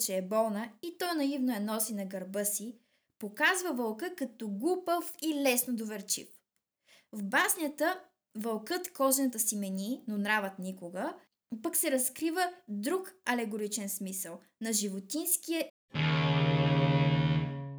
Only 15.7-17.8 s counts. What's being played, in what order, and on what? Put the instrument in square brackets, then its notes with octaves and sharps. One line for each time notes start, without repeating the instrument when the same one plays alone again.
[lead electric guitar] D#2 [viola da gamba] C#3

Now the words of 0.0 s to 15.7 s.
че е болна и той наивно я носи на гърба си, показва вълка като глупав и лесно доверчив. В баснята вълкът кожената си мени, но нравът никога, пък се разкрива друг алегоричен смисъл на животинския